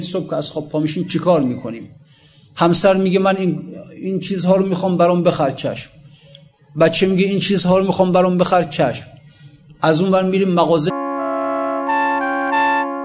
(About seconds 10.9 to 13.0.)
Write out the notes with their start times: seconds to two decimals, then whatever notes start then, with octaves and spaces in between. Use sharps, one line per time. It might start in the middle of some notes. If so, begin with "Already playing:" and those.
Already playing: C#4 F4
11.19 E5
11.86 A5
12.19 G5
12.52 A5